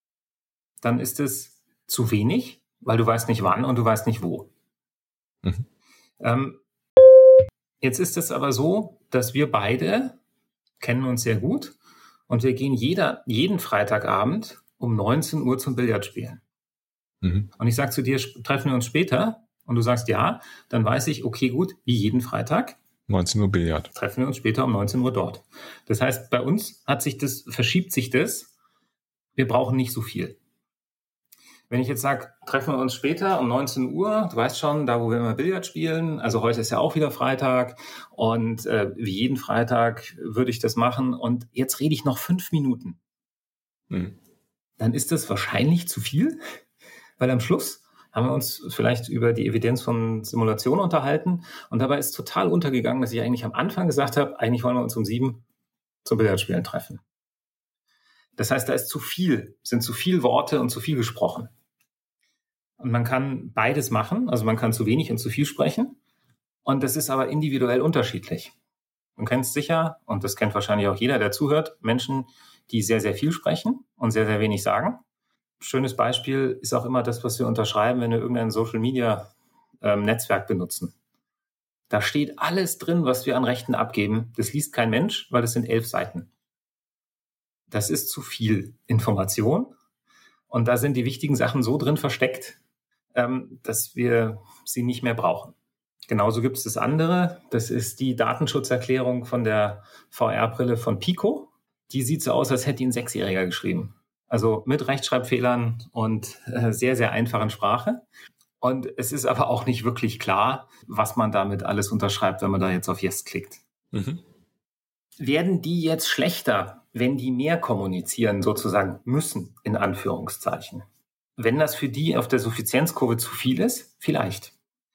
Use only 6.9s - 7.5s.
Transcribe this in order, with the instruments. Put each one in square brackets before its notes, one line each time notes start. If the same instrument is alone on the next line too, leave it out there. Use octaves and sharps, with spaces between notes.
[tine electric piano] C5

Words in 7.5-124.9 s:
jetzt ist es aber so, dass wir beide kennen uns sehr gut und wir gehen jeder, jeden Freitagabend um 19 Uhr zum Billard spielen. Mhm. Und ich sage zu dir, treffen wir uns später und du sagst ja, dann weiß ich, okay, gut, wie jeden Freitag. 19 Uhr Billard. Treffen wir uns später um 19 Uhr dort. Das heißt, bei uns hat sich das, verschiebt sich das. Wir brauchen nicht so viel. Wenn ich jetzt sage, treffen wir uns später um 19 Uhr, du weißt schon, da wo wir immer Billard spielen, also heute ist ja auch wieder Freitag und äh, wie jeden Freitag würde ich das machen und jetzt rede ich noch fünf Minuten. Mhm. Dann ist das wahrscheinlich zu viel, weil am Schluss haben wir uns vielleicht über die Evidenz von Simulationen unterhalten und dabei ist total untergegangen, dass ich eigentlich am Anfang gesagt habe, eigentlich wollen wir uns um sieben zum Billardspielen treffen. Das heißt, da ist zu viel, sind zu viel Worte und zu viel gesprochen. Und man kann beides machen, also man kann zu wenig und zu viel sprechen. Und das ist aber individuell unterschiedlich. Man kennt sicher, und das kennt wahrscheinlich auch jeder, der zuhört, Menschen, die sehr, sehr viel sprechen und sehr, sehr wenig sagen. Schönes Beispiel ist auch immer das, was wir unterschreiben, wenn wir irgendein Social Media ähm, Netzwerk benutzen. Da steht alles drin, was wir an Rechten abgeben. Das liest kein Mensch, weil das sind elf Seiten. Das ist zu viel Information. Und da sind die wichtigen Sachen so drin versteckt, ähm, dass wir sie nicht mehr brauchen. Genauso gibt es das andere. Das ist die Datenschutzerklärung von der VR-Brille von Pico. Die sieht so aus, als hätte ihn ein Sechsjähriger geschrieben. Also mit Rechtschreibfehlern und äh, sehr, sehr einfachen Sprache. Und es ist aber auch nicht wirklich klar, was man damit alles unterschreibt, wenn man da jetzt auf Yes klickt. Mhm. Werden die jetzt schlechter, wenn die mehr kommunizieren, sozusagen müssen, in Anführungszeichen? Wenn das für die auf der Suffizienzkurve zu viel ist, vielleicht.